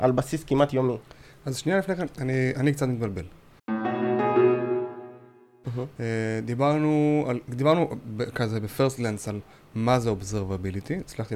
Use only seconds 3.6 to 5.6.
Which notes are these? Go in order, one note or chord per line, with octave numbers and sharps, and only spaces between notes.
A2
B2 F#4
B2
B2 G#4
B2